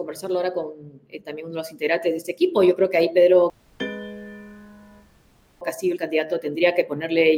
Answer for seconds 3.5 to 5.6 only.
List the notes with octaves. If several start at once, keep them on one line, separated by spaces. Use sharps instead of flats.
G#3 B4 A6 D7 G7